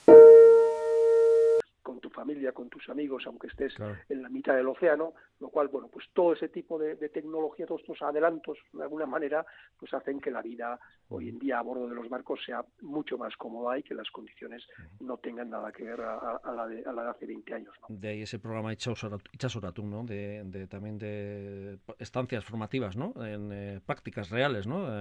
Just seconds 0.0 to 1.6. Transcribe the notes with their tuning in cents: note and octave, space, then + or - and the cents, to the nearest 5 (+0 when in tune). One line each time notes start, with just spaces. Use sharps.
A#4 -30 D#5 -15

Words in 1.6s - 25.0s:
con tu familia, con tus amigos, aunque estés en la mitad del océano, lo cual, bueno, pues todo ese tipo de, tecnología, todos estos adelantos, de alguna manera, pues hacen que la vida hoy en día a bordo de los barcos sea mucho más cómoda y que las condiciones no tengan nada que ver a, la, de, a la de hace 20 años. De ahí ese programa Itxasoratun, ¿no? De, de, también de estancias formativas, ¿no? En eh, prácticas reales, ¿no?